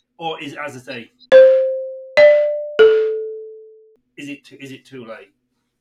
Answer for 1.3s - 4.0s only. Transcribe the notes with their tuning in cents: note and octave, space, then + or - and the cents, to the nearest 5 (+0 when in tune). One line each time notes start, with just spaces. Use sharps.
C5 +10
D5 +15
A4 -10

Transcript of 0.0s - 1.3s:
Or is, as I say,